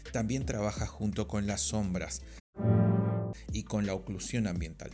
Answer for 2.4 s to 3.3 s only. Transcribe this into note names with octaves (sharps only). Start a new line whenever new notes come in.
F#2 A2 F3 G3